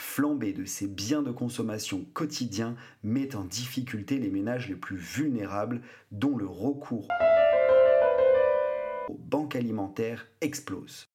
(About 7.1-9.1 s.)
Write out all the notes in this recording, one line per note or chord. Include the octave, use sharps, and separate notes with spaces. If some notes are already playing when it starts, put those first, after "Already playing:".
Already playing: F5
E5
D5
C5
C5
D5
B4
C5
D5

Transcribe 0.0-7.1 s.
flambée de ces biens de consommation quotidiens met en difficulté les ménages les plus vulnérables dont le recours